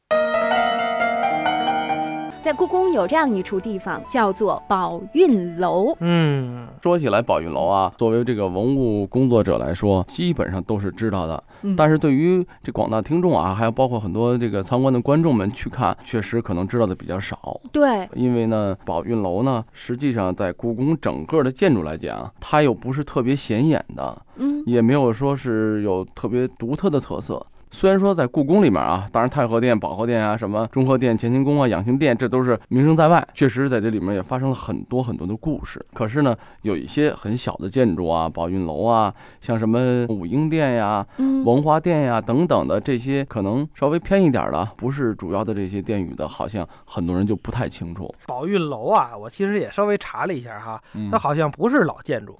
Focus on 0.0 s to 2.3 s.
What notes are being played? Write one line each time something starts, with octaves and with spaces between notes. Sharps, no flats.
A#3 D#5
E5
A#3
F#5
F5
A#3
F5
A#3 F5
G5
D#3
F#5
A#3
G5
D#3 G5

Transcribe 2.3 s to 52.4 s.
在故宫有这样一处地方，叫做宝运楼。嗯，说起来宝运楼啊，作为这个文物工作者来说，基本上都是知道的。嗯但是对于这广大听众啊，还有包括很多这个参观的观众们去看，确实可能知道的比较少。对，因为呢，宝运楼呢，实际上在故宫整个的建筑来讲，它又不是特别显眼的，嗯，也没有说是有特别独特的特色。虽然说在故宫里面啊，当然太和殿、保和殿啊，什么中和殿、乾清宫啊、养心殿，这都是名声在外，确实在这里面也发生了很多很多的故事。可是呢，有一些很小的建筑啊，宝运楼啊，像什么武英殿呀、嗯，文华殿呀等等的这些，可能稍微偏一点的，不是主要的这些殿宇的，好像很多人就不太清楚。宝运楼啊，我其实也稍微查了一下哈，嗯它好像不是老建筑。